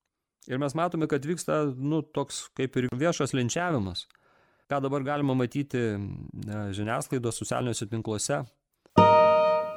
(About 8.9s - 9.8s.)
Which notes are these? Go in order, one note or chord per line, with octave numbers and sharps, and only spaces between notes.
A#4 D#5